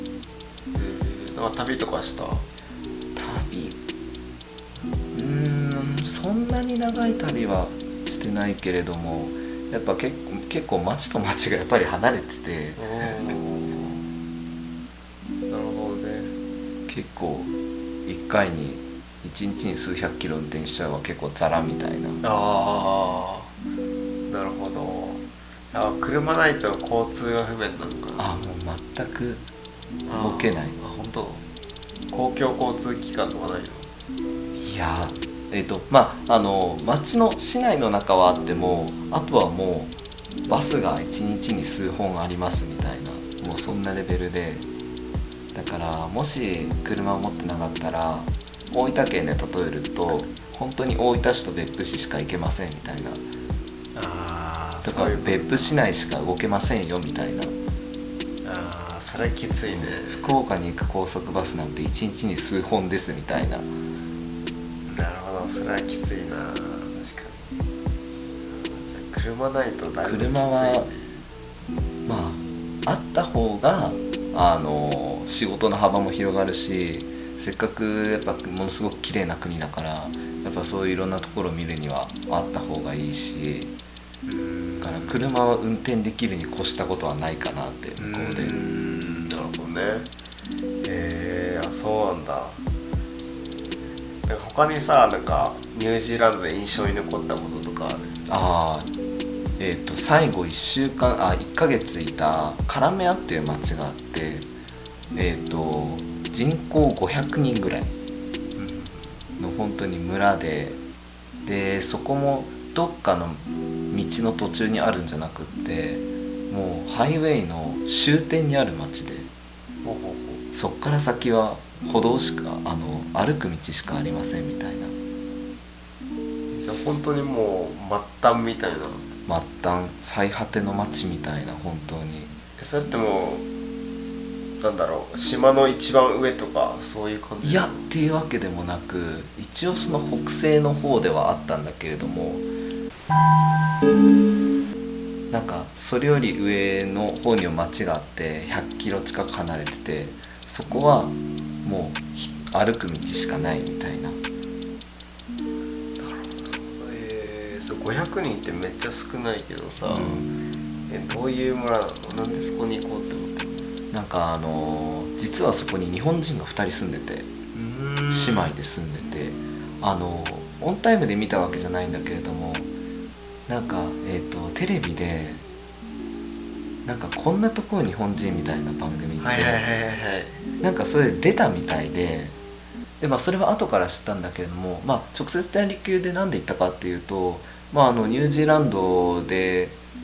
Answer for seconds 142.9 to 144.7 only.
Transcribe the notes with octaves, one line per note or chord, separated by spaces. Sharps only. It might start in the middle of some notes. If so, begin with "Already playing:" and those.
D#3 G5 B5 G6
G#3 C#4 A4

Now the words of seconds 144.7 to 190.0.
なんかそれより上の方には町があって100キロ近く離れてて そこはもうひ歩く道しかないみたいな。えー、そう500人ってめっちゃ少ないけどさ、うん。えどういう村なの？なんでそこに行こうって思ったの なんかあのー実はそこに日本人が2人住んでて 姉妹で住んでてあのオンタイムで見たわけじゃないんだけれどもなんか、えー、とテレビでなんかこんなところ日本人みたいな番組って、はいはいはいはいはい。なんかそれで出たみたいでで、まあ、それは後から知ったんだけれども、まあ、直接大陸級で何で行ったかっていうと、まあ、あのニュージーランドで